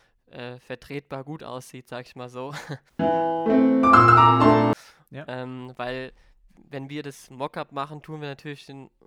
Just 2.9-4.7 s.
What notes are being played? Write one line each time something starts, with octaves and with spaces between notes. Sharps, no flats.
E3
A3 C4
D6
A#2 C6 E6
E6
A#5 D6
A3 D4 A5 C6